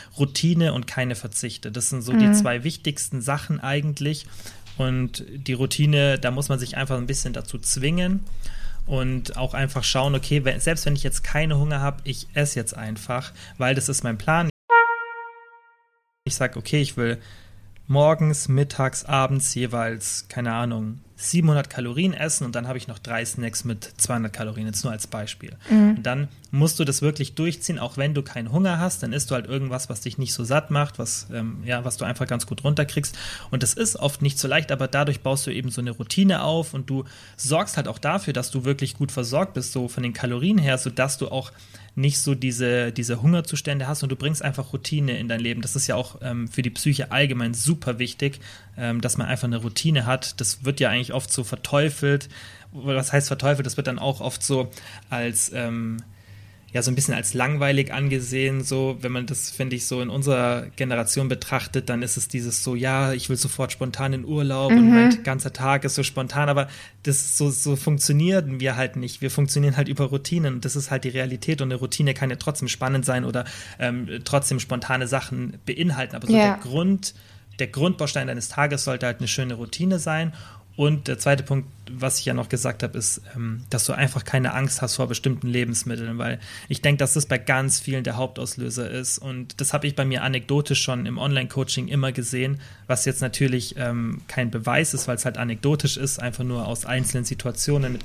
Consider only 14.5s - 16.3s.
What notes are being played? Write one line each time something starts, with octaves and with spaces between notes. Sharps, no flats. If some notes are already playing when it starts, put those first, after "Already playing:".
A#4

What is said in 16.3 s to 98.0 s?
Ich sage, okay, ich will morgens, mittags, abends jeweils, keine Ahnung, 700 Kalorien essen und dann habe ich noch drei Snacks mit 200 Kalorien, jetzt nur als Beispiel. Mhm. Dann musst du das wirklich durchziehen, auch wenn du keinen Hunger hast, dann isst du halt irgendwas, was dich nicht so satt macht, was, ähm, ja, was du einfach ganz gut runterkriegst. Und das ist oft nicht so leicht, aber dadurch baust du eben so eine Routine auf und du sorgst halt auch dafür, dass du wirklich gut versorgt bist, so von den Kalorien her, sodass du auch nicht so diese, diese Hungerzustände hast und du bringst einfach Routine in dein Leben. Das ist ja auch ähm, für die Psyche allgemein super wichtig, ähm, dass man einfach eine Routine hat. Das wird ja eigentlich oft so verteufelt. Was heißt verteufelt? Das wird dann auch oft so als ähm, ja so ein bisschen als langweilig angesehen, so wenn man das, finde ich, so in unserer Generation betrachtet, dann ist es dieses so, ja, ich will sofort spontan in Urlaub mhm. und mein ganzer Tag ist so spontan, aber das so, so funktionieren wir halt nicht. Wir funktionieren halt über Routinen und das ist halt die Realität und eine Routine kann ja trotzdem spannend sein oder ähm, trotzdem spontane Sachen beinhalten, aber so ja. der Grund, der Grundbaustein deines Tages sollte halt eine schöne Routine sein und der zweite Punkt, was ich ja noch gesagt habe, ist, ähm, dass du einfach keine Angst hast vor bestimmten Lebensmitteln, weil ich denke, dass das bei ganz vielen der Hauptauslöser ist. Und das habe ich bei mir anekdotisch schon im Online-Coaching immer gesehen, was jetzt natürlich ähm, kein Beweis ist, weil es halt anekdotisch ist, einfach nur aus einzelnen Situationen mit